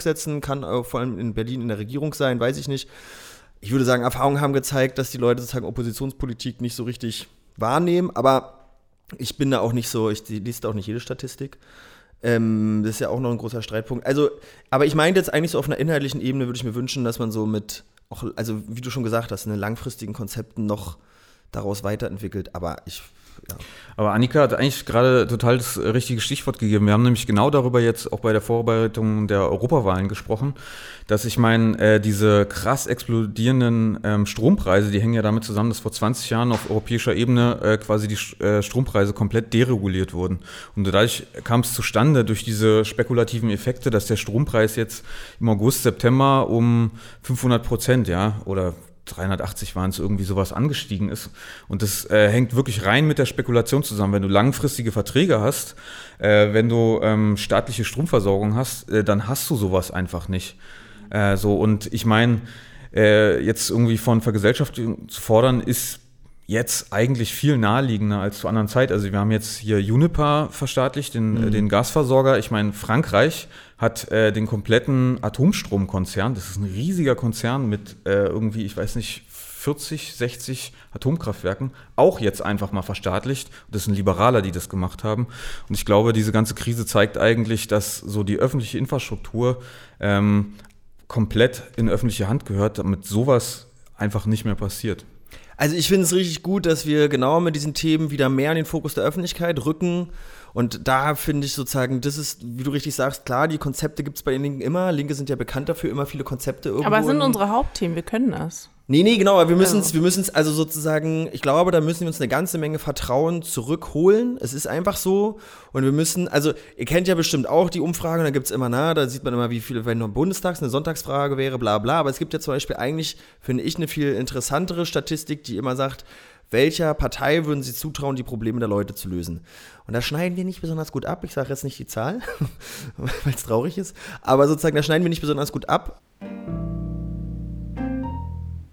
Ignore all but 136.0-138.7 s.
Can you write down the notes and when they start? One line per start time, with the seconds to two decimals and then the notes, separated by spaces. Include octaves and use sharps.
136.21 G2 A#3
136.48 A#1 E3
137.77 A#3 C4 C5
138.03 E1 A#5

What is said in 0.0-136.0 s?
setzen, kann äh, vor allem in Berlin in der Regierung sein, weiß ich nicht. Ich würde sagen, Erfahrungen haben gezeigt, dass die Leute sozusagen Oppositionspolitik nicht so richtig wahrnehmen, aber ich bin da auch nicht so, ich da auch nicht jede Statistik. Ähm, das ist ja auch noch ein großer Streitpunkt. Also, aber ich meinte jetzt eigentlich so auf einer inhaltlichen Ebene würde ich mir wünschen, dass man so mit, auch, also wie du schon gesagt hast, in langfristigen Konzepten noch daraus weiterentwickelt. Aber ich ja. Aber Annika hat eigentlich gerade total das richtige Stichwort gegeben. Wir haben nämlich genau darüber jetzt auch bei der Vorbereitung der Europawahlen gesprochen, dass ich meine, äh, diese krass explodierenden ähm, Strompreise, die hängen ja damit zusammen, dass vor 20 Jahren auf europäischer Ebene äh, quasi die äh, Strompreise komplett dereguliert wurden. Und dadurch kam es zustande durch diese spekulativen Effekte, dass der Strompreis jetzt im August, September um 500 Prozent, ja, oder 380 waren es irgendwie sowas angestiegen ist. Und das äh, hängt wirklich rein mit der Spekulation zusammen. Wenn du langfristige Verträge hast, äh, wenn du ähm, staatliche Stromversorgung hast, äh, dann hast du sowas einfach nicht. Äh, so und ich meine, äh, jetzt irgendwie von Vergesellschaftung zu fordern, ist jetzt eigentlich viel naheliegender als zu anderen Zeit. Also wir haben jetzt hier Uniper verstaatlicht, den, mhm. den Gasversorger. Ich meine, Frankreich hat äh, den kompletten Atomstromkonzern, das ist ein riesiger Konzern mit äh, irgendwie, ich weiß nicht, 40, 60 Atomkraftwerken auch jetzt einfach mal verstaatlicht. Das sind Liberaler, die das gemacht haben. Und ich glaube, diese ganze Krise zeigt eigentlich, dass so die öffentliche Infrastruktur ähm, komplett in öffentliche Hand gehört, damit sowas einfach nicht mehr passiert. Also ich finde es richtig gut, dass wir genau mit diesen Themen wieder mehr in den Fokus der Öffentlichkeit rücken. Und da finde ich sozusagen, das ist, wie du richtig sagst, klar, die Konzepte gibt es bei den Linken immer. Linke sind ja bekannt dafür, immer viele Konzepte irgendwo. Aber es sind unsere Hauptthemen, wir können das. Nee, nee, genau, aber wir müssen es, also. wir müssen es also sozusagen, ich glaube, da müssen wir uns eine ganze Menge Vertrauen zurückholen. Es ist einfach so. Und wir müssen, also, ihr kennt ja bestimmt auch die Umfragen, da gibt es immer, na, da sieht man immer, wie viele, wenn nur Bundestags eine Sonntagsfrage wäre, bla bla. Aber es gibt ja zum Beispiel eigentlich, finde ich, eine viel interessantere Statistik, die immer sagt, welcher Partei würden Sie zutrauen, die Probleme der Leute zu lösen? Und da schneiden wir nicht besonders gut ab. Ich sage jetzt nicht die Zahl, weil es traurig ist. Aber sozusagen, da schneiden wir nicht besonders gut ab.